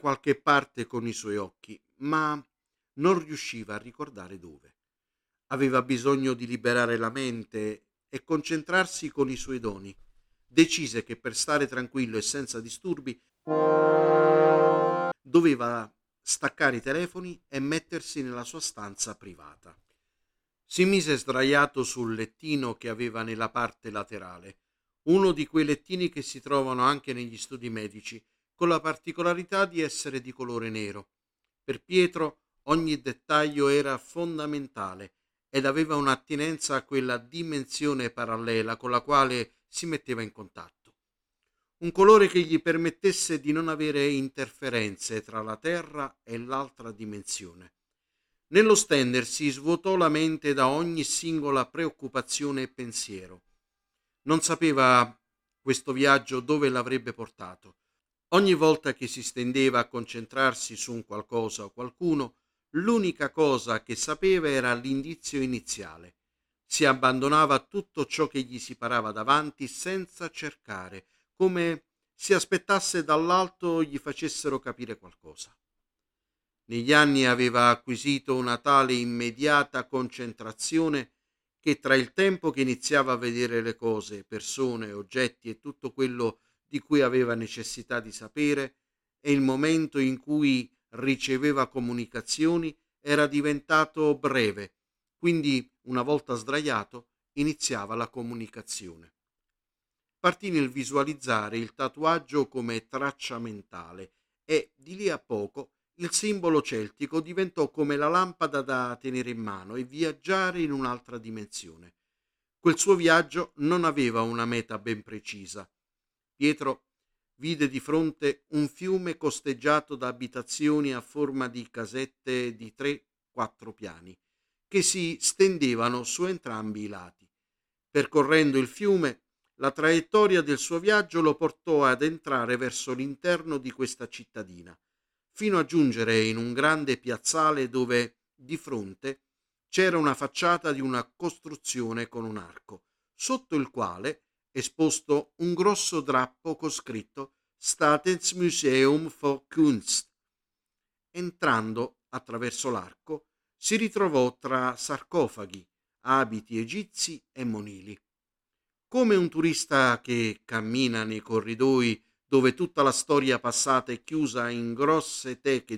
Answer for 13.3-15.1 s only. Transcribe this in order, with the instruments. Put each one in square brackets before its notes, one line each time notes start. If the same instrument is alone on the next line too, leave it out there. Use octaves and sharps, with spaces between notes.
[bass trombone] D#3 [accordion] F3 C4 F4